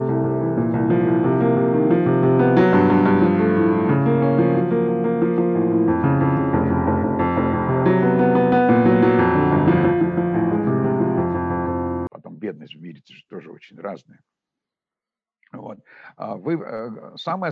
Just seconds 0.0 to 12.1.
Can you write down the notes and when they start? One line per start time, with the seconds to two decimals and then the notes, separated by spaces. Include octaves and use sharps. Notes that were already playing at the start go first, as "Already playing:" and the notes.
Already playing: C3 A3
0.08 C2
0.24 C3
0.41 E3
0.57 A#2
0.74 C2
0.90 F3
1.07 C2
1.24 C3
1.41 A#3
1.57 C3
1.74 D#3
1.90 F3
2.06 C3
2.23 C3
2.39 B3
2.57 F#3
2.73 G2
2.90 G2
3.06 G2
3.22 F3
3.39 A3
3.56 A2
3.72 A2
3.89 C#3
4.06 A#3
4.22 C#4
4.38 F3
4.55 F#3
4.71 A#3
4.88 A#3
5.04 A#3
5.22 F3
5.38 F3
5.55 A1
5.71 A2
5.88 F2
6.04 C#3
6.20 F2
6.37 C#3
6.53 F1
6.70 F2
6.87 F1
7.03 F1
7.19 F2
7.37 F1
7.53 F2
7.69 C3
7.86 F#3
8.02 B3
8.19 B3
8.35 B3
8.52 B3
8.69 A#2
8.85 F#3
9.02 F#3
9.18 F2
9.35 D3
9.52 G1
9.68 F3
9.84 F3
10.01 F3
10.17 F3
10.34 A1
10.51 G#3
10.67 C3
10.84 C3
11.00 F3
11.17 F2
11.34 F2
11.50 F2
11.66 F2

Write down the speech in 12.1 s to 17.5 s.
Потом бедность в мире же тоже очень разная. Вот. А вы, э, самое